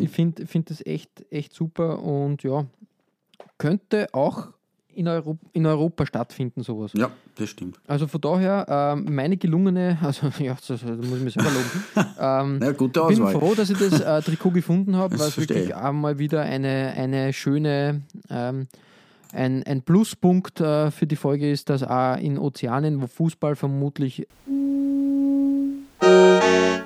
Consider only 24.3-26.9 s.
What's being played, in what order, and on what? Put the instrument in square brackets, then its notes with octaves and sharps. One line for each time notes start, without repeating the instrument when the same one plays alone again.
[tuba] C#4
[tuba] F#3 [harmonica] A#4 D#5 G5
[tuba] F#2 [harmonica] A3 C#4